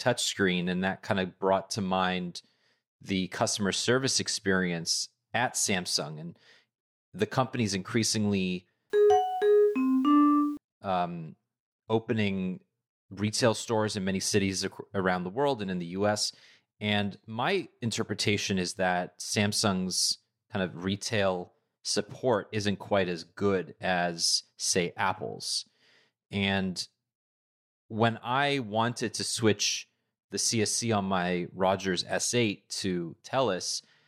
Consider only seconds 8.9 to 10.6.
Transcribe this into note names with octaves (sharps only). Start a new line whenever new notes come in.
G#4
F#5
G#4
C4
D4